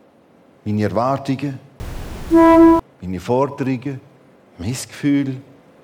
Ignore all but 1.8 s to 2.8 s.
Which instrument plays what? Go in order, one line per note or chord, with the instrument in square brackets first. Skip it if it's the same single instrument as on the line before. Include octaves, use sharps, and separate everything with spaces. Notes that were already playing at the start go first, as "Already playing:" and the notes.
[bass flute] E4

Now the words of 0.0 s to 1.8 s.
Meine Erwartungen,